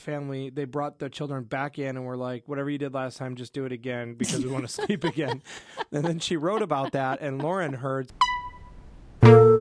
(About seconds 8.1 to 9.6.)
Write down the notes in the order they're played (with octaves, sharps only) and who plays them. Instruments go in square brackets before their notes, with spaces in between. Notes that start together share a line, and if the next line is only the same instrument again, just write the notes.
[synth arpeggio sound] B5
[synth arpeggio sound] A#2 A#3 [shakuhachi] A4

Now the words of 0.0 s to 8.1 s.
family they brought their children back in and were like, "Whatever you did last time, just do it again because we want to sleep again." And then she wrote about that, and Lauren heard.